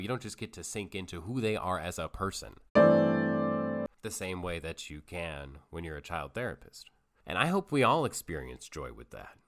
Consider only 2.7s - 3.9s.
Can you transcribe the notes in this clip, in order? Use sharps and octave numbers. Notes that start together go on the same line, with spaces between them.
G2 E3 A3 C4 C5 D5